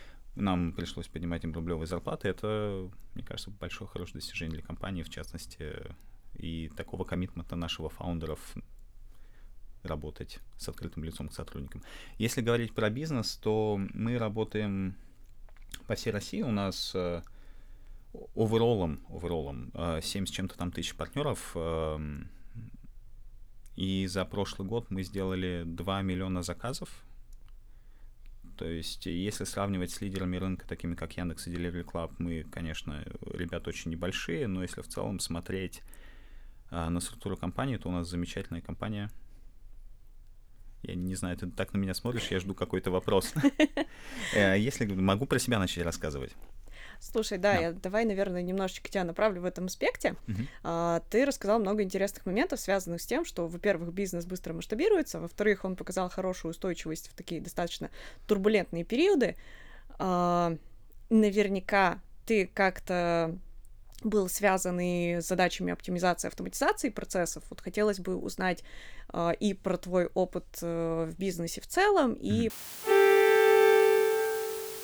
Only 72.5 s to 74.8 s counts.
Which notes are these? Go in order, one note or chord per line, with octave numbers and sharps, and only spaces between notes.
G4 A4